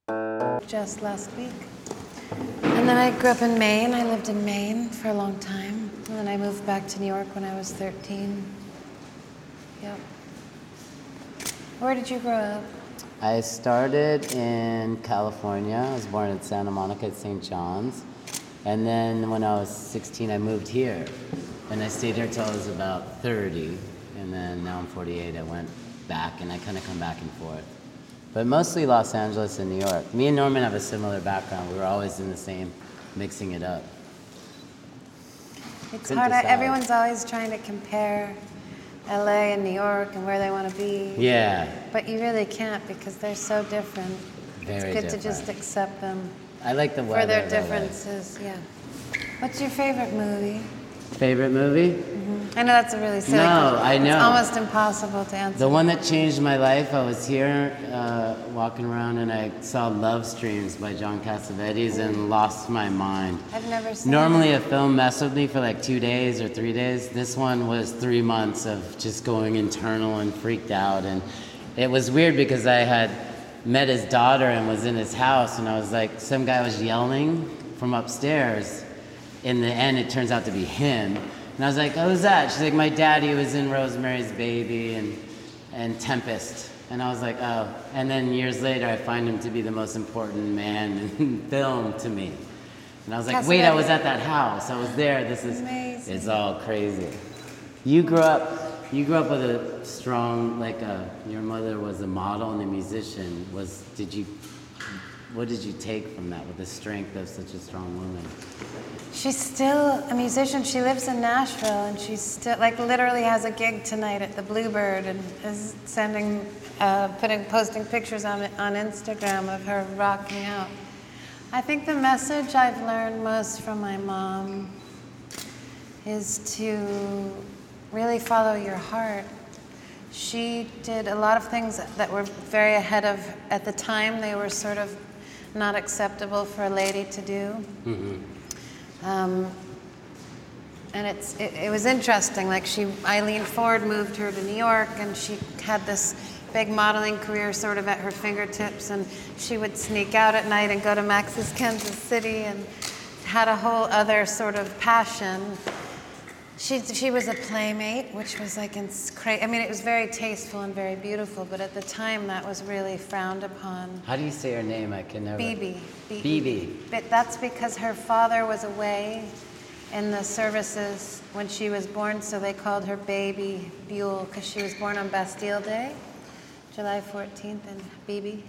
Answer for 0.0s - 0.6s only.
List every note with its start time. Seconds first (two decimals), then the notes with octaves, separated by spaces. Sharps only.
0.08 A2
0.40 B2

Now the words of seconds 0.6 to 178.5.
just last week. And then I grew up in Maine. I lived in Maine for a long time. And then I moved back to New York when I was 13. Yep. Where did you grow up? I started in California. I was born in Santa Monica at St. John's. And then when I was 16, I moved here. And I stayed here till I was about 30. And then now I'm 48. I went back and I kind of come back and forth. But mostly Los Angeles and New York. Me and Norman have a similar background. We were always in the same, mixing it up. It's Couldn't hard. Decide. Everyone's always trying to compare LA and New York and where they want to be. Yeah, But you really can't because they're so different. Very it's good to just accept them I like the weather. for their differences. Yeah. What's your favorite movie? Favorite movie? I know that's a really silly No, question. I know. It's almost impossible to answer. The one that changed my life, I was here uh, walking around and I saw Love Streams by John Cassavetes and lost my mind. I've never seen Normally, it. a film messed with me for like two days or three days. This one was three months of just going internal and freaked out. And it was weird because I had met his daughter and was in his house, and I was like, some guy was yelling from upstairs. In the end, it turns out to be him. And I was like, oh, who's that? She's like, my daddy was in Rosemary's Baby and, and Tempest. And I was like, oh. And then years later, I find him to be the most important man in film to me. And I was like, wait, I was at that house. I was there. This is, Amazing. it's all crazy. You grew up, you grew up with a strong, like a, your mother was a model and a musician. Was, did you, what did you take from that with the strength of such a strong woman? She's still a musician. She lives in Nashville, and she's still like literally has a gig tonight at the Bluebird, and is sending, uh, putting, posting pictures on on Instagram of her rocking out. I think the message I've learned most from my mom is to really follow your heart. She did a lot of things that were very ahead of, at the time, they were sort of not acceptable for a lady to do. Um, and it's, it, it was interesting. Like she, Eileen Ford moved her to New York, and she had this big modeling career sort of at her fingertips. And she would sneak out at night and go to Max's Kansas City, and had a whole other sort of passion. She, she was a playmate, which was like crazy. I mean, it was very tasteful and very beautiful, but at the time that was really frowned upon. How do you say her name? I can never. Bebe. Bebe. But that's because her father was away in the services when she was born, so they called her Baby Buell because she was born on Bastille Day, July 14th, and Bebe